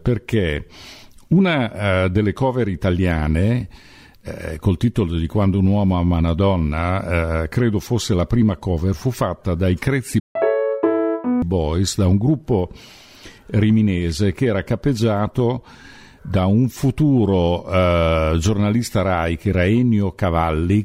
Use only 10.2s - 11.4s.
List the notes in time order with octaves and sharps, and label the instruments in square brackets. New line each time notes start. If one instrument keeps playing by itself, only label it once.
[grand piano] E5
A4 C#5
E4 A4
B3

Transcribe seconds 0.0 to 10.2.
perché una eh, delle cover italiane eh, col titolo di Quando un uomo ama una donna, eh, credo fosse la prima cover, fu fatta dai Crazy